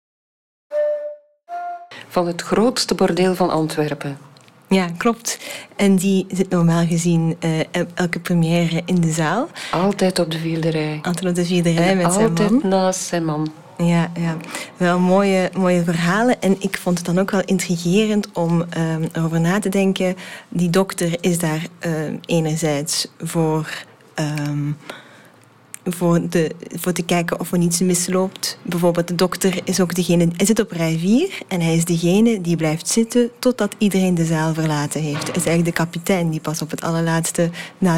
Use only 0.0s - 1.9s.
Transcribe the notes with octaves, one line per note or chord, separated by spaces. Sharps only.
D5
F5